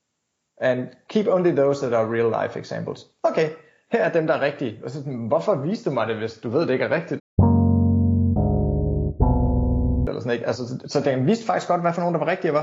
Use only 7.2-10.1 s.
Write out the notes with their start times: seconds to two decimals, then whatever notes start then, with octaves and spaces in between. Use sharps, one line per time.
7.38 F#2 C#3 G#3 A#3
8.36 G#1 D2 G#2
9.20 F1 C2 B2